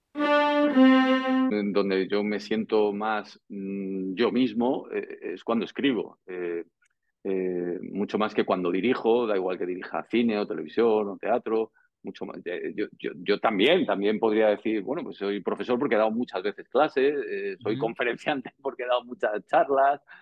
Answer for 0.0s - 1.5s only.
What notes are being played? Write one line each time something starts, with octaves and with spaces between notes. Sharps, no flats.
D4
C4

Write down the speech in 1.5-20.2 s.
donde yo me siento más mm, yo mismo eh, es cuando escribo. Eh, eh, mucho más que cuando dirijo, da igual que dirija cine o televisión o teatro, mucho más. Yo, yo, también, también podría decir, bueno, pues soy profesor porque he dado muchas veces clases, soy conferenciante porque he dado muchas charlas,